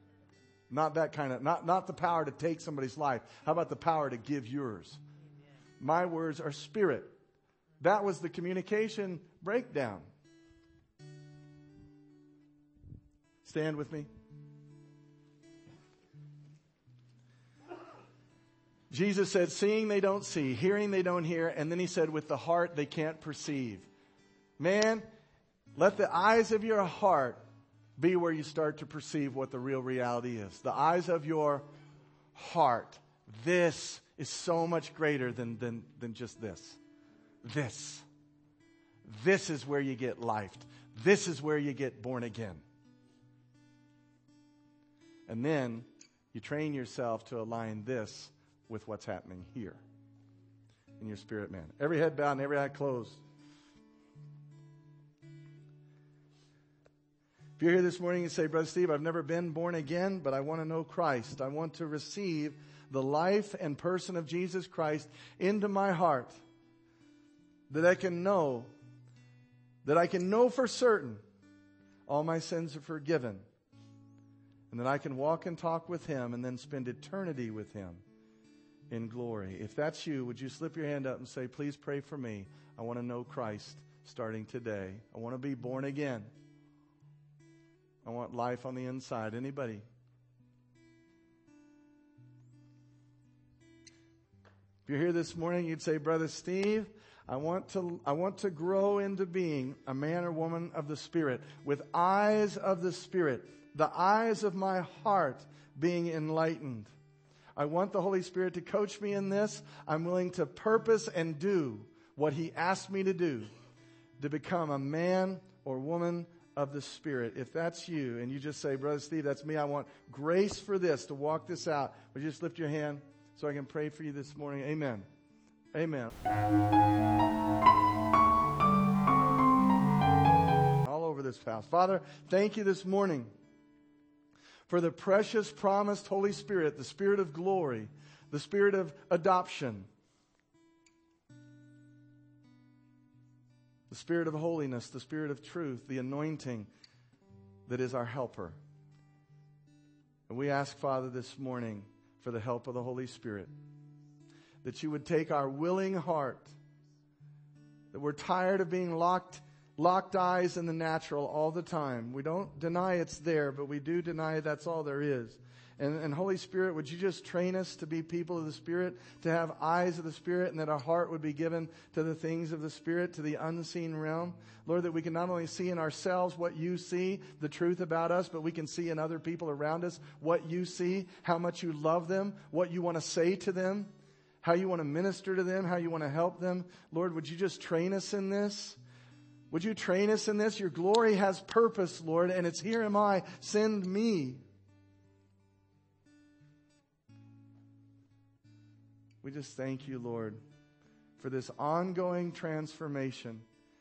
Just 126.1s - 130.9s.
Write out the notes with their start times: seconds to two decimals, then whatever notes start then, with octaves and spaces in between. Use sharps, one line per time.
126.25 G#2 F#5
126.49 G#2
126.72 G#2 G#5
126.96 A3
127.19 A3 A#5
127.43 G#2
127.62 C6
127.66 G#2 B5
127.90 A3
128.13 D#2 C#6
128.37 D3
128.60 G3 D6
128.84 D3
129.07 C4 C#6
129.30 C4
129.38 C6
129.54 G3
129.70 A#5
129.77 D3
130.01 F#2 G5
130.25 E3 G#5
130.48 C#3 G5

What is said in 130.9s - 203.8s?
All over this house. Father, thank you this morning for the precious promised Holy Spirit, the Spirit of glory, the Spirit of adoption the Spirit of holiness, the Spirit of truth, the anointing that is our helper. And we ask, Father, this morning for the help of the Holy Spirit, that you would take our willing heart, that we're tired of being locked, locked eyes in the natural all the time. We don't deny it's there, but we do deny that's all there is. And, and Holy Spirit, would you just train us to be people of the Spirit, to have eyes of the Spirit, and that our heart would be given to the things of the Spirit, to the unseen realm? Lord, that we can not only see in ourselves what you see, the truth about us, but we can see in other people around us what you see, how much you love them, what you want to say to them, how you want to minister to them, how you want to help them. Lord, would you just train us in this? Would you train us in this? Your glory has purpose, Lord, and it's here am I, send me. We just thank you, Lord, for this ongoing transformation.